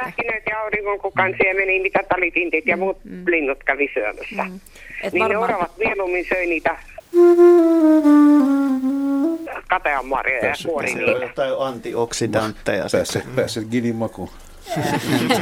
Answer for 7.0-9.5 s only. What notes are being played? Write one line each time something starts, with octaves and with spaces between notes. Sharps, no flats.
F4
F4
E4
D#4
D4
C4
C#4
C4
C4
C#4
E4